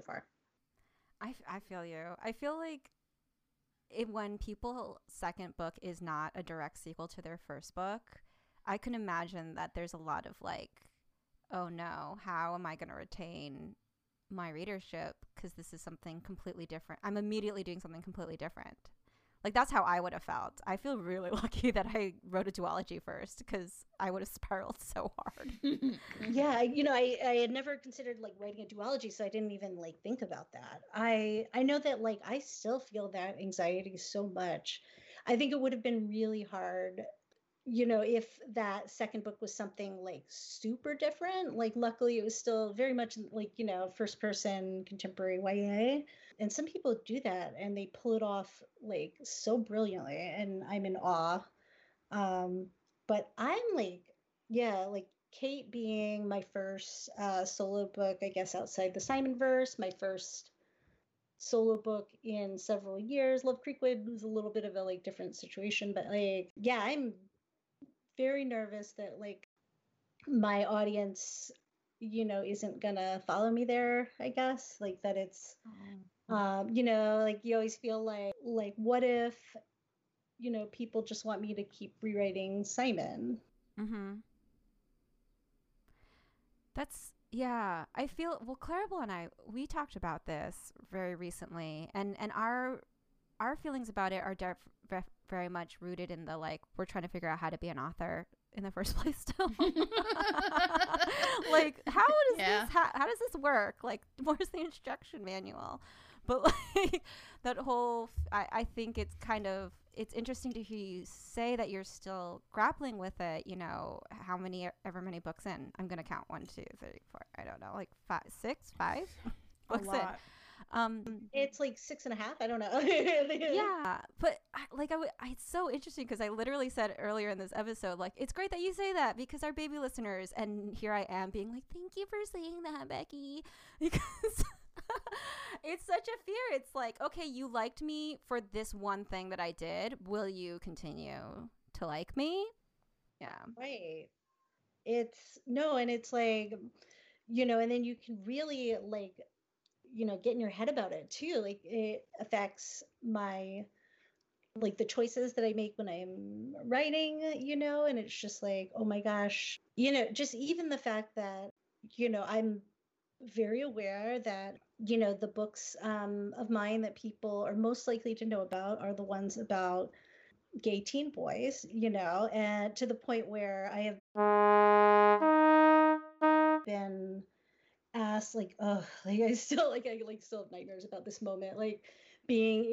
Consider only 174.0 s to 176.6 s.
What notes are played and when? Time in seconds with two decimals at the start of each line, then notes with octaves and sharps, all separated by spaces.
174.18 G#3
175.22 D#4
176.22 D#4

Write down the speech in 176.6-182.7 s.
been asked like oh like i still like i like still have nightmares about this moment like being